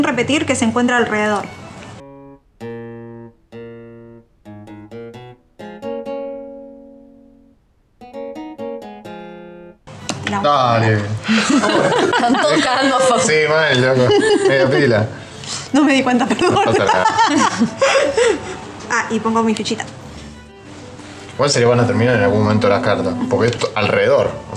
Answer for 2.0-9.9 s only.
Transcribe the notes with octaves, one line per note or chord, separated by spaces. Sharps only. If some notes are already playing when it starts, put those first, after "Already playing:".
Already playing: C#3
A#2
A#2
G#2
G#2
A#2
B2
F3 G#3
A#3 C#4
A#3 C#4
B3
A#3 C#4
B3 D#4
A#3 C#4
G#3 B3
F3 G#3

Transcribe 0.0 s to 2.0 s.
repetir, que se encuentra alrededor.